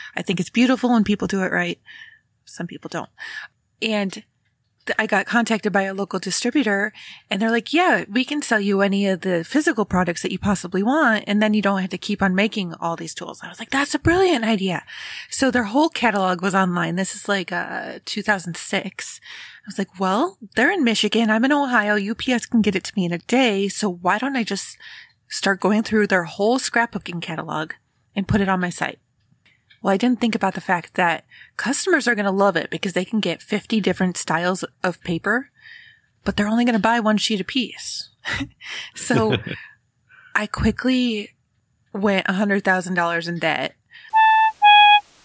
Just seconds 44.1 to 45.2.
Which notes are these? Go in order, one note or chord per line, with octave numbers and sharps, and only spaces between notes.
A5
G#5